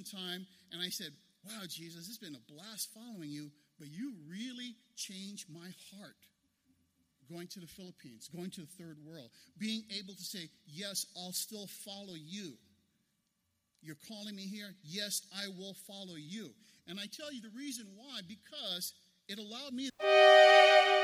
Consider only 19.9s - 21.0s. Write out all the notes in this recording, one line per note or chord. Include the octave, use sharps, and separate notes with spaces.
G4 D#5 F#5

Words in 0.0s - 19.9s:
time and I said, Wow, Jesus, it's been a blast following you, but you really changed my heart going to the Philippines, going to the third world, being able to say, Yes, I'll still follow you. You're calling me here? Yes, I will follow you. And I tell you the reason why, because it allowed me